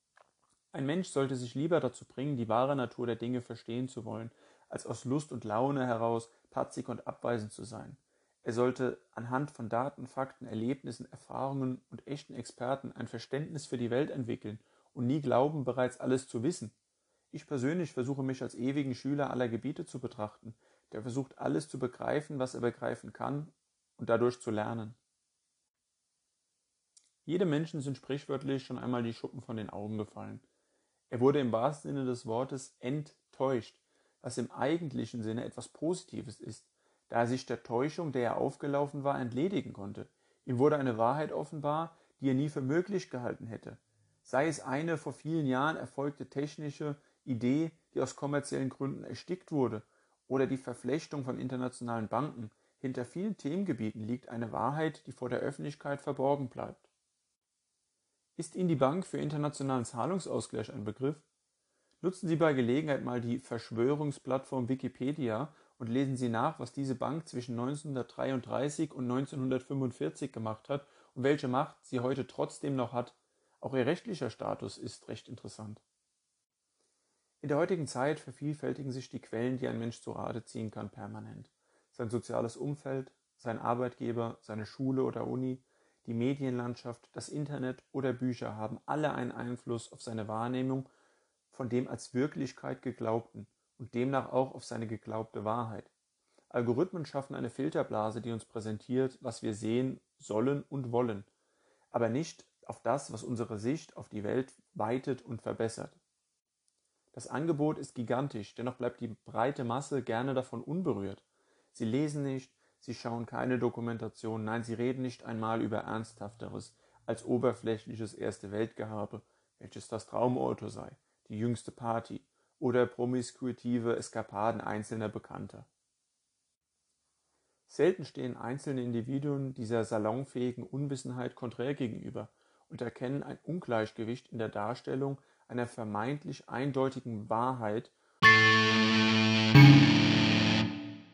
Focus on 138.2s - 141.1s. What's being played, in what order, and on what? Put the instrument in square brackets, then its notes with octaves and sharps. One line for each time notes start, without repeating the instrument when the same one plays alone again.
[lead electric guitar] A2 A3 [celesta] C#6 A6 C7
[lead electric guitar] F2 A2 [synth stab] C#3 C#7 [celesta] D4